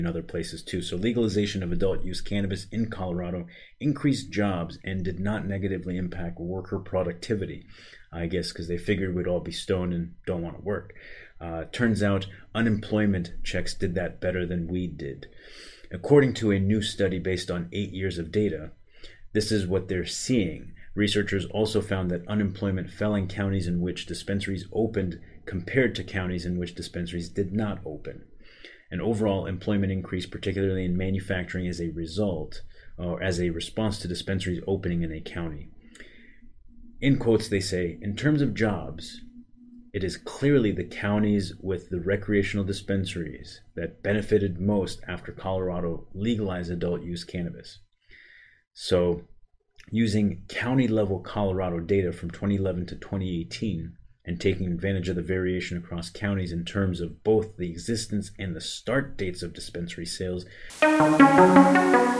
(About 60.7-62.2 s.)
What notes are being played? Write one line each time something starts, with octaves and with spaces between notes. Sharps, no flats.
D#4
D#3
C#4
F#3
C#4
F#4
B3